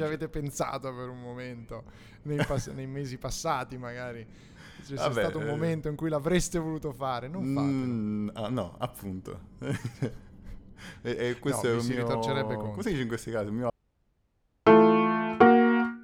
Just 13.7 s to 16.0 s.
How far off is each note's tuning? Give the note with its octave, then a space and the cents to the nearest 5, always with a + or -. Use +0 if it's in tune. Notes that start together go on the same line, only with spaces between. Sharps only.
E3 +0 A3 +0 F4 +0
A#3 +10 F#4 +0